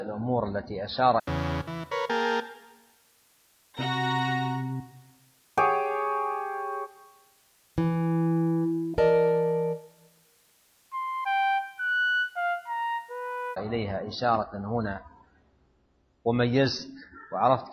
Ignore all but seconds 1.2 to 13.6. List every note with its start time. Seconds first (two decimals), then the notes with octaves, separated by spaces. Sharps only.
1.27 E2 C#3
1.67 E3
1.91 A#4 B4 C#5
2.10 A#3 G#4 A#4 G5 A5
3.78 C3 F#4 A#5 A#6
5.57 G4 G#4 C#5
7.78 E3
8.98 E3 A#4 D5 D#5 A5
10.93 C6
11.26 G5
11.80 F#6
12.36 F5
12.68 A#5
13.10 B4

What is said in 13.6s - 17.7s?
إليها إشارة هنا. وميزت وعرفت